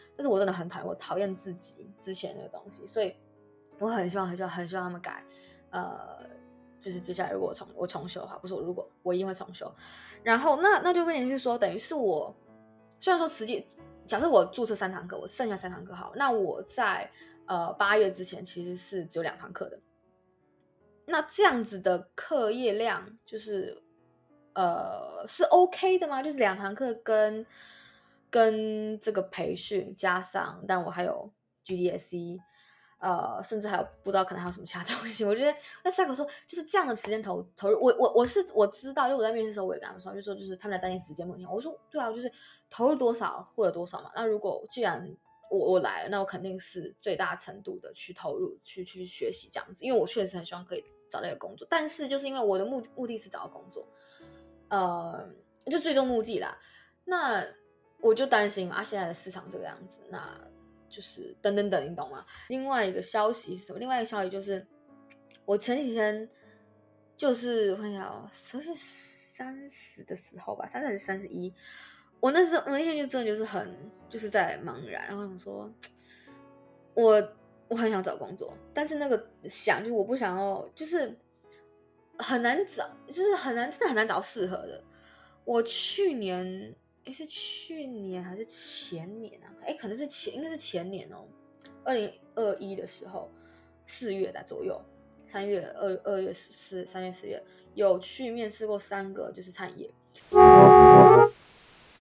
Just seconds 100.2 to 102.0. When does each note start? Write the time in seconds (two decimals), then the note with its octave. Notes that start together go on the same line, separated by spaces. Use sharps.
100.34 D2 F#4 G#4
100.52 C3 E3 G3
100.70 D2
100.87 C3 E3 G3
101.05 B2 G4 A4
101.13 G#4 A#4